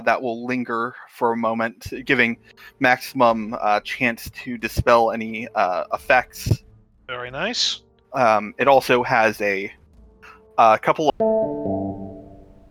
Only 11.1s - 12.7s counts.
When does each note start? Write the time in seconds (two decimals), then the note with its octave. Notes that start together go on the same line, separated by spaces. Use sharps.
11.20 A3
11.42 D3
11.65 G2